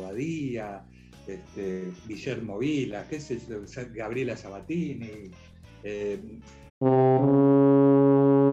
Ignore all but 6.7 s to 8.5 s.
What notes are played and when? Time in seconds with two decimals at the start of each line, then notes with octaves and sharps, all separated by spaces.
6.82 C3
7.19 C#3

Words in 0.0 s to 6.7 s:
Badía, este, Guillermo Vila, qué sé Gabriela Sabatini. Eh,